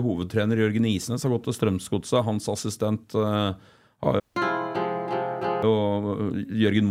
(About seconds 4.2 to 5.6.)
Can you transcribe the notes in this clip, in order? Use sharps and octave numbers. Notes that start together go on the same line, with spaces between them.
F4
C3 F3 G#3 E4
C3 F3 G#3
C3 F3 G#3
C3 F3 G#3